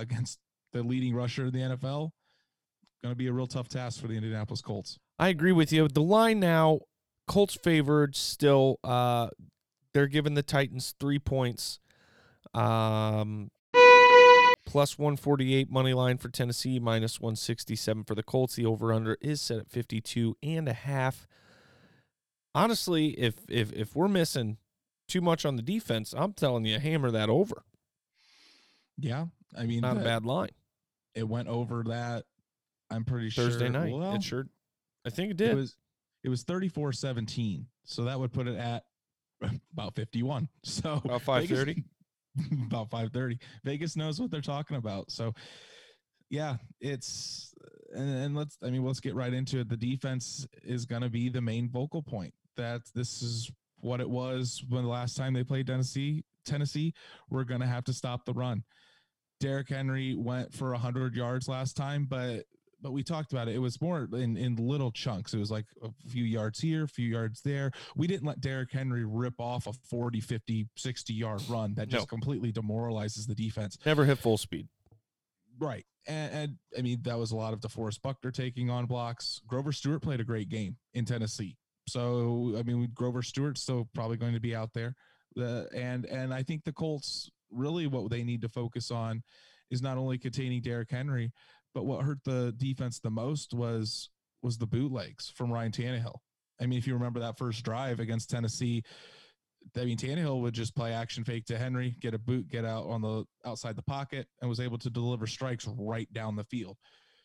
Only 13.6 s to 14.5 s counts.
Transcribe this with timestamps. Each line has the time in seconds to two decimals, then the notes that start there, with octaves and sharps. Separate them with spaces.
13.75 B4
14.12 B4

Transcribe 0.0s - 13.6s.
against the leading rusher in the NFL, going to be a real tough task for the Indianapolis Colts. I agree with you. The line now, Colts favored still. Uh, they're giving the Titans three points. Um,